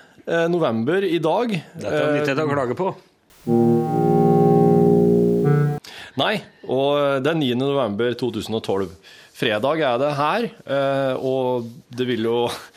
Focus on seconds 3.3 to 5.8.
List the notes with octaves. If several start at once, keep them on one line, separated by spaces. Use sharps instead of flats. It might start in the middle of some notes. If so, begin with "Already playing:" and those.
A#2 D#3
A#1
D3